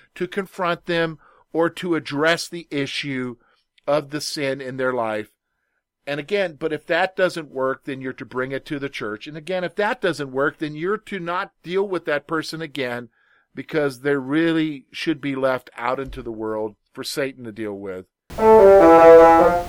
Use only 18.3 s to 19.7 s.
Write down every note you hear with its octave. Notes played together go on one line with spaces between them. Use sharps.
A3
G3
E3
E3
E3
F3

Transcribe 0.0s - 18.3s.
to confront them or to address the issue of the sin in their life and again, but if that doesn't work, then you're to bring it to the church. And again, if that doesn't work, then you're to not deal with that person again because they really should be left out into the world for Satan to deal with,